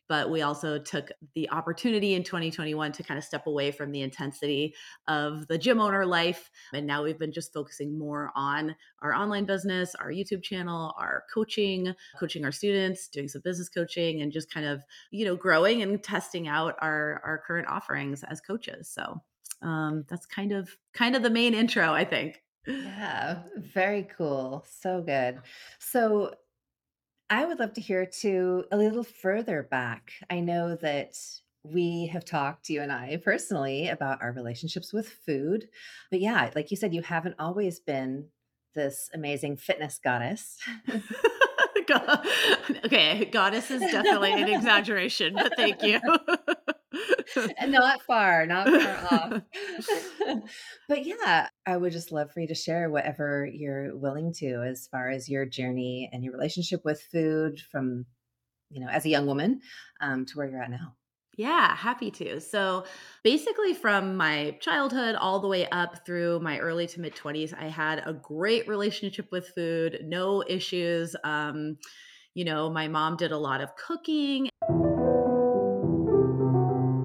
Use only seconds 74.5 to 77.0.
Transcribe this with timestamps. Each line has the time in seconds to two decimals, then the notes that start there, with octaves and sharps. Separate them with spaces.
74.62 E5
74.69 E2
74.83 D5
74.97 B3
75.04 C5
75.26 B3
75.54 G3
75.83 E2
76.07 A4
76.11 C3 G4
76.40 C3
76.54 F#4
76.68 C3